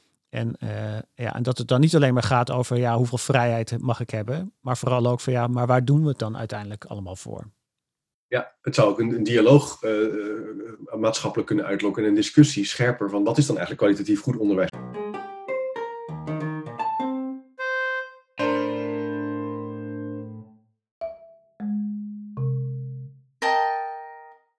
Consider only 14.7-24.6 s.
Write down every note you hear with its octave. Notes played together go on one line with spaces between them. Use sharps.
B1
G#3
G4
C5
A#4
D#2
D#3
D#3
A#2
A5
C4
C5
A2 D4 A#4 C5
E5
G#3
C3
A#4 D#5 G5 A5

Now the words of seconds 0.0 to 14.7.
En, ja, en dat het dan niet alleen maar gaat over ja, hoeveel vrijheid mag ik hebben. Maar vooral ook van ja, maar waar doen we het dan uiteindelijk allemaal voor? Ja, het zou ook een, een dialoog maatschappelijk kunnen uitlokken en een discussie scherper van wat is dan eigenlijk kwalitatief goed onderwijs?